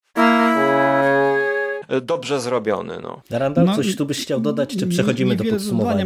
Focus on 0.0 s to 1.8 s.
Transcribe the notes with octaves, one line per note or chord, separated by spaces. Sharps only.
A#3 E4
C#3 G#4
C#5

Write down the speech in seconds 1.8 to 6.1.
dobrze zrobiony, no. Randall, no, coś tu byś chciał dodać, czy przechodzimy do podsumowania?